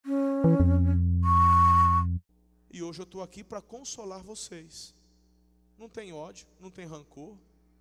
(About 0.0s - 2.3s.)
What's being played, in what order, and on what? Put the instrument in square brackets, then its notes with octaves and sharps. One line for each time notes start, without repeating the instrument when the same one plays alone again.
[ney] C#4
[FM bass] E3
F2
[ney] C#6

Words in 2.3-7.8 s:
E hoje eu estou aqui para consolar vocês. Não tem ódio, não tem rancor,